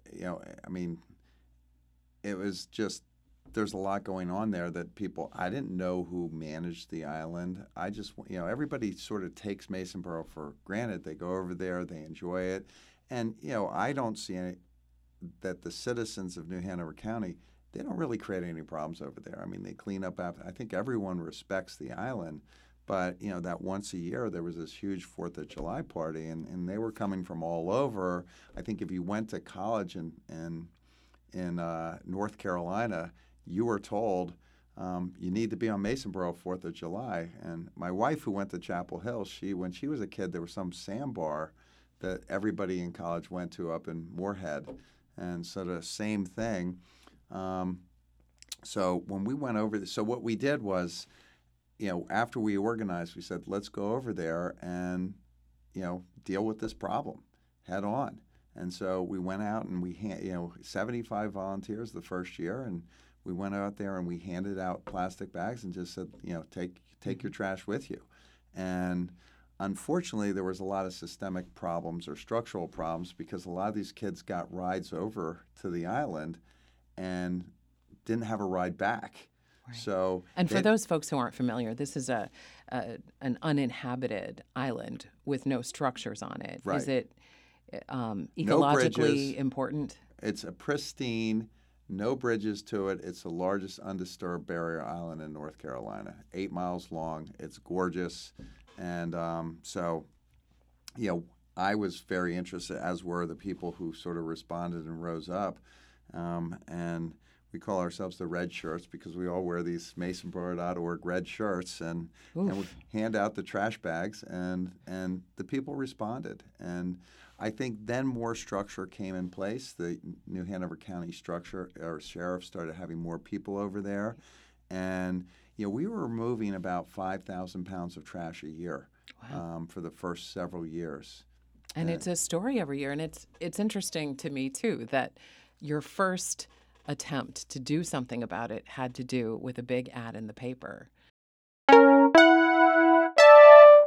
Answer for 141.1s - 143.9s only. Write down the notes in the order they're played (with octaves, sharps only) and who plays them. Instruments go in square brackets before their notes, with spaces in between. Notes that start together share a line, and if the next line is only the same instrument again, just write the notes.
[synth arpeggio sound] C#4 A#4
E4 F#5
[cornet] D5 [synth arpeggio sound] E5 A5